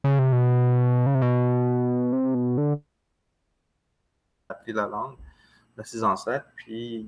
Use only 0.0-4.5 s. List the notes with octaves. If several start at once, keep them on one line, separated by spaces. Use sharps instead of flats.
C#3
C3
B2
C#3
C3
B2
C3
B2
D3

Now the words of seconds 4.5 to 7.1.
appris la langue de ses ancêtres, puis